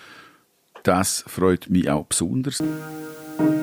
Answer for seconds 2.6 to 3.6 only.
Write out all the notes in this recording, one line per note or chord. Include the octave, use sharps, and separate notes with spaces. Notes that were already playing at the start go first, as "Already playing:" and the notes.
Already playing: D#3 D#4
D#3 D#4